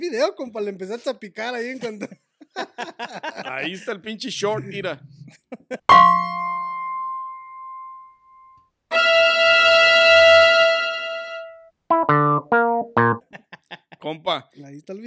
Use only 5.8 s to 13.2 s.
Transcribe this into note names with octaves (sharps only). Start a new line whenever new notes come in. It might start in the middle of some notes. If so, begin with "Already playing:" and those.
F5 C6 C#6
E5 F6
E4
D3
A#3
A#2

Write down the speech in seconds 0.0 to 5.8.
video, compa, le empezaste a picar ahí en cuanto... Ahí está el pinche short, mira.